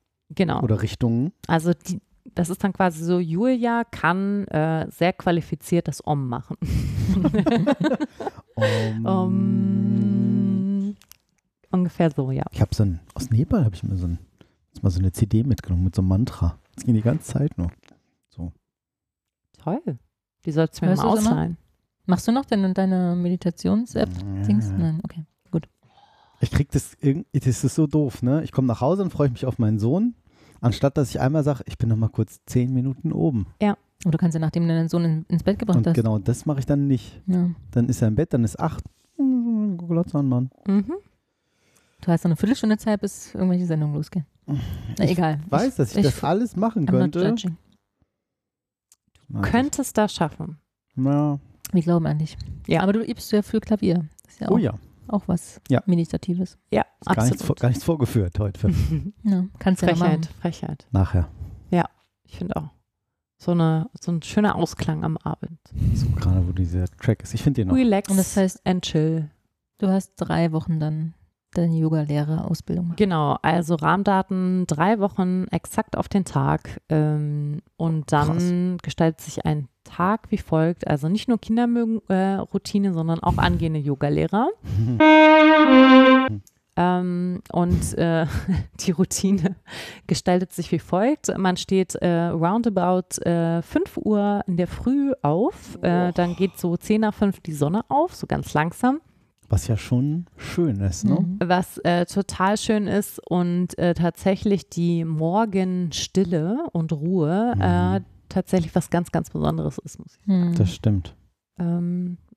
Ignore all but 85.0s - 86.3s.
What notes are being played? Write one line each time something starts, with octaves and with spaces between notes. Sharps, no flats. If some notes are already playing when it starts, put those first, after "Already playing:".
Already playing: D#4
C4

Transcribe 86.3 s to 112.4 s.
Ähm, und äh, die Routine gestaltet sich wie folgt. Man steht äh, roundabout äh, 5 Uhr in der Früh auf. Äh, dann geht so 10 nach 5 die Sonne auf, so ganz langsam. Was ja schon schön ist, ne? Mhm. Was äh, total schön ist und äh, tatsächlich die Morgenstille und Ruhe äh, tatsächlich was ganz, ganz Besonderes ist, muss ich Mhm. Das stimmt. ähm,